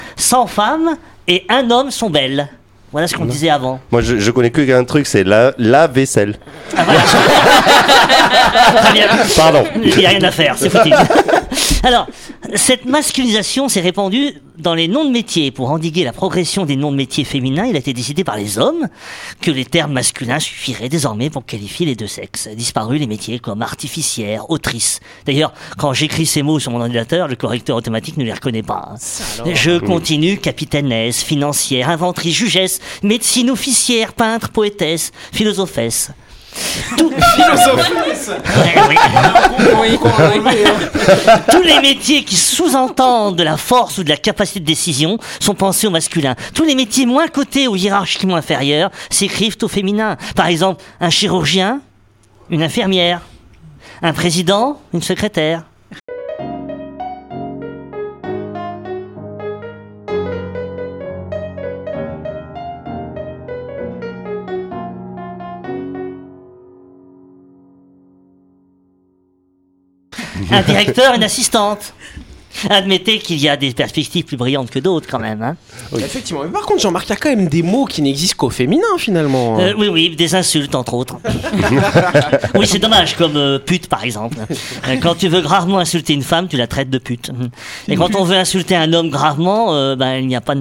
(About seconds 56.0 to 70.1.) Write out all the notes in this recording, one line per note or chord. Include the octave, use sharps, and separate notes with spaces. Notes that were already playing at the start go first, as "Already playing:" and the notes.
B4
C#5
D#5
C#2 C#3 F#3 A#3 D#4 F5
D#5
F#5
C#2 C#3 F#3 A#3 D#4 F5
A#4
G#4
G#2 D#3 G#3 D#4 F#4
F4
F#4
G#2 D#3 G#3 D#4
G#4
A#4
F#1 F#2 F3 G#4
B4
A#4
B4
B4
F#1 F#2 F3 C#5
D#5
C#5
B4
D#5
F1 D#2 D#3 A#3 C#5
D#5
F5
F1 D#2 D#3 A#3 F5
D#5
B4
C#5
B1 B2 F#3 A#3 B4
A#4
G#4
F#4
B1 B2 F#3 A#3 F4
F4
F4
F#2 C#3 F#3 B3 F#4
F#4